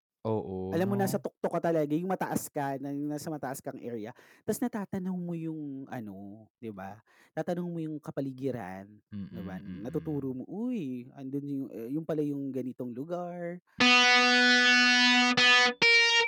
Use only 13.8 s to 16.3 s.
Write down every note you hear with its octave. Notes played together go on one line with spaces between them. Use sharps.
B3
B3
A#4